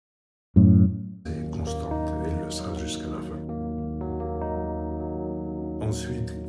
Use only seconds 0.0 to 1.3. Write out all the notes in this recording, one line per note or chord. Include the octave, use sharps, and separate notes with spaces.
F#2 A2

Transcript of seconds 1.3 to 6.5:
est constante sera jusqu'à la fin. Ensuite,